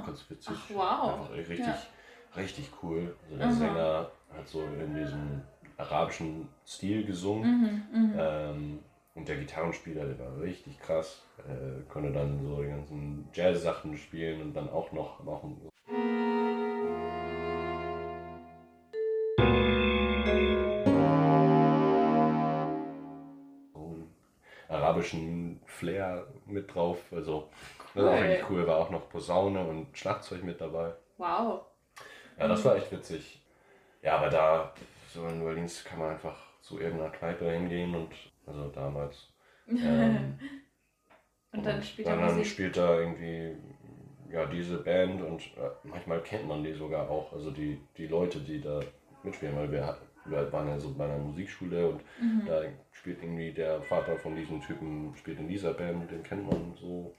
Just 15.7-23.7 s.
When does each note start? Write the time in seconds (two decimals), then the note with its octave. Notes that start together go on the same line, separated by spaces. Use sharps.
15.88 A#3 B3 G#4 A#4
16.86 E2 F4
18.93 A4
19.38 C#2 A#2 G#3 A3 B3 F#4
20.26 F#4 G#4 D#5
20.86 D#2 C#4 A#4